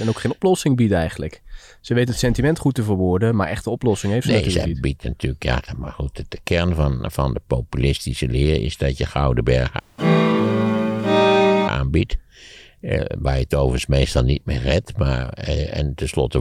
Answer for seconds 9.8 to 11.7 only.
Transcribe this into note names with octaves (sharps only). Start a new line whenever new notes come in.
E3 G3 A3
A2
G3 D#4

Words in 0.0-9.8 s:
en ook geen oplossing biedt eigenlijk. Ze weet het sentiment goed te verwoorden, maar echte oplossing heeft ze nee, ze biedt natuurlijk, ja, maar goed, de, kern van, van de populistische leer is dat je Gouden Bergen